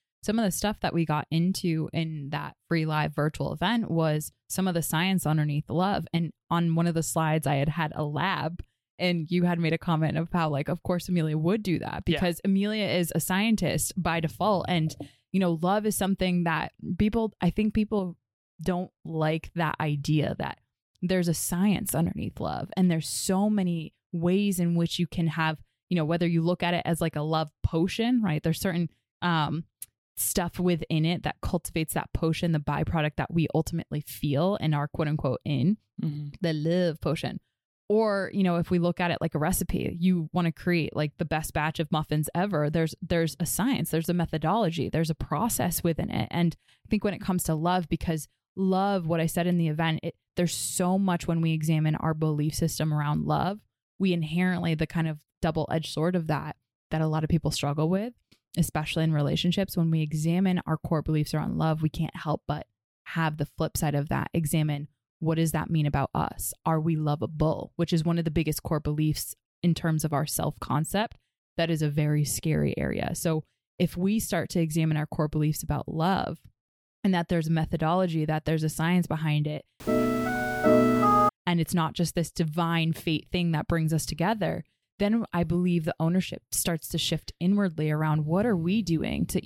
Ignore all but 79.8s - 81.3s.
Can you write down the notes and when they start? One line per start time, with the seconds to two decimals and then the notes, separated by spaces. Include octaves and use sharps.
79.87 B2 A3 D#4 E5
80.26 F#5
80.63 B2 A3 D#4 E5
81.02 G#4